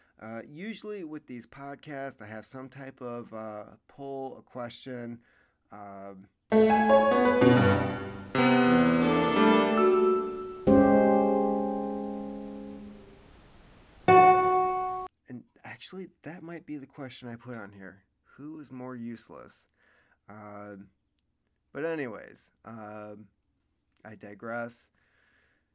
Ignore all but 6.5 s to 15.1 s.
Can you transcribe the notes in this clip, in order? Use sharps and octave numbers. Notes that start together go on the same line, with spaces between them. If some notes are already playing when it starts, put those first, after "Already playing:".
A3
G#5
C#5
B3
B4
B2
G2
C3 B3
E2
A#3 D4 A4
G3 A3
F#4 E6
G#3 C#4 G4 C5
F#4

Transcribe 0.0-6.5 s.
Uh, usually with these podcasts, I have some type of uh, poll, a question. Um,